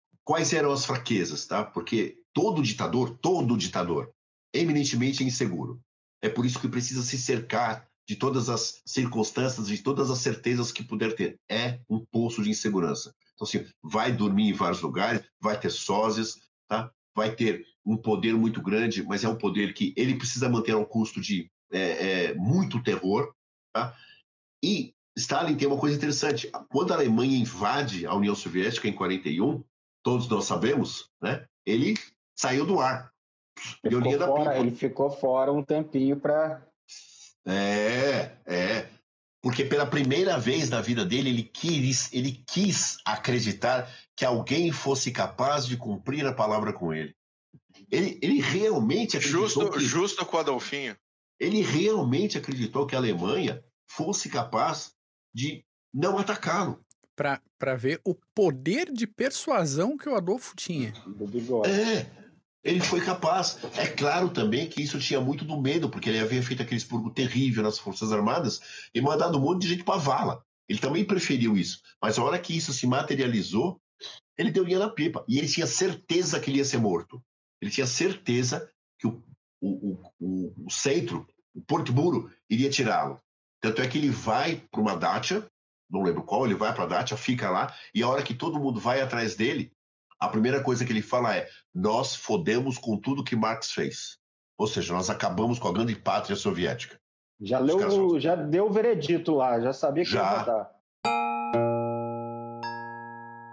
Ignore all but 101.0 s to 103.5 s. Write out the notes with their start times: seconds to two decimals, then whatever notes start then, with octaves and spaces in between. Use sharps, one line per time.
101.05 A#3 G#5 E6 D#7
101.53 A#2
102.63 A#5 G#6